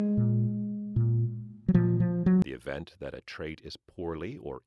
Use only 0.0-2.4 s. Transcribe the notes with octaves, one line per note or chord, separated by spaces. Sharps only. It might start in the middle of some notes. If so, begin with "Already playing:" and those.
Already playing: G#3
A#2
A#2
F#3
A#2 F3
F3
F#3